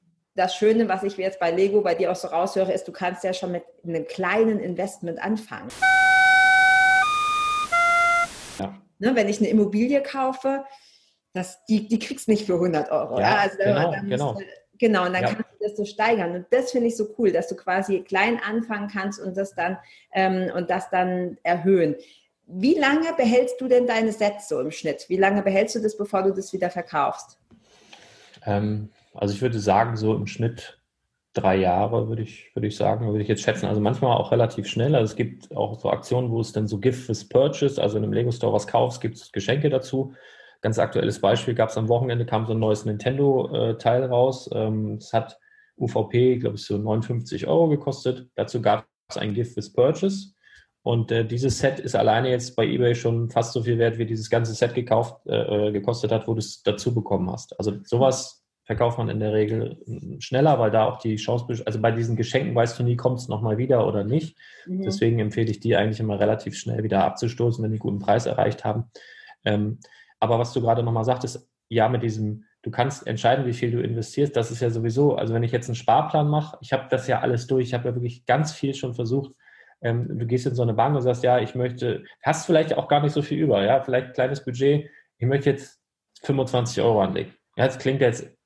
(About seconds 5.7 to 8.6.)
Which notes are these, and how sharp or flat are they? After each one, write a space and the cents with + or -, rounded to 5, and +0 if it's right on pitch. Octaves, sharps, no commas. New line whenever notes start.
F#5 +40
D#6 -35
F5 -20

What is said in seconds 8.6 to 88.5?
Ja. Ne, wenn ich eine Immobilie kaufe, das, die, die kriegst nicht für 100 Euro. Ja, ja? Also genau, genau. Genau, und dann ja. kannst das so steigern. Und das finde ich so cool, dass du quasi klein anfangen kannst und das dann, ähm, und das dann erhöhen. Wie lange behältst du denn deine Sets so im Schnitt? Wie lange behältst du das, bevor du das wieder verkaufst? Ähm, also ich würde sagen, so im Schnitt drei Jahre, würde ich, würde ich sagen, würde ich jetzt schätzen. Also manchmal auch relativ schnell. Also es gibt auch so Aktionen, wo es dann so Gift fürs Purchase, also in einem Lego Store was kaufst, gibt es Geschenke dazu. Ganz aktuelles Beispiel gab es am Wochenende, kam so ein neues Nintendo-Teil raus. Ähm, es hat UVP, glaube ich, so 59 Euro gekostet. Dazu gab es ein Gift with Purchase. Und äh, dieses Set ist alleine jetzt bei eBay schon fast so viel wert, wie dieses ganze Set gekauft, äh, äh gekostet hat, wo du es dazu bekommen hast. Also sowas verkauft man in der Regel hm, schneller, weil da auch die Chance, also bei diesen Geschenken weißt du nie, kommt es nochmal wieder oder nicht. Mhm. Deswegen empfehle ich die eigentlich immer relativ schnell wieder abzustoßen, wenn die guten Preis erreicht haben. Ähm, aber was du gerade nochmal sagtest, ja, mit diesem, du kannst entscheiden, wie viel du investierst, das ist ja sowieso, also wenn ich jetzt einen Sparplan mache, ich habe das ja alles durch, ich habe ja wirklich ganz viel schon versucht. Ähm, du gehst in so eine Bank und sagst, ja, ich möchte, hast vielleicht auch gar nicht so viel über, ja, vielleicht kleines Budget, ich möchte jetzt 25 Euro anlegen. Ja, das klingt jetzt,